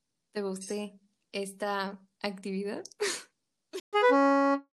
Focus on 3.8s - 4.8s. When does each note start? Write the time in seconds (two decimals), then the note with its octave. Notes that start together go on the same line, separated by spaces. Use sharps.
3.94 G#4
4.02 B4
4.11 C#4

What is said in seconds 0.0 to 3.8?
te guste esta actividad.